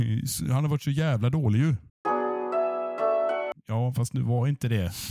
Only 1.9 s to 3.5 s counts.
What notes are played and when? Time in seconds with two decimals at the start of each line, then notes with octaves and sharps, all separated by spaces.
2.05 F#3 B3 D4 G#4
2.52 E5
2.98 A3 D4 E5
3.29 F#5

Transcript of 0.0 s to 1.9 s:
han har varit så jävla dålig ju.